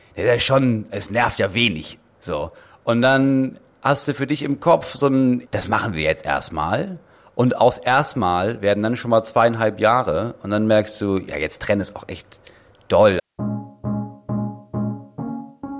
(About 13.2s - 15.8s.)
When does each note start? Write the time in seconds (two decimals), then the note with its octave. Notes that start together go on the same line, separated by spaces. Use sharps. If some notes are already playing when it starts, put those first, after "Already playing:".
13.39 A#2 G#3 C#4
13.84 A#2 G#3 C#4
14.29 A#2 G#3 C#4
14.73 A#2 G#3 C#4
15.18 D#3 A#3 C#4
15.63 C#4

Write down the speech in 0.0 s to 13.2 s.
das ist schon, es nervt ja wenig. So. Und dann hast du für dich im Kopf so ein, das machen wir jetzt erstmal. Und aus erstmal werden dann schon mal zweieinhalb Jahre und dann merkst du, ja, jetzt trennen ist auch echt doll.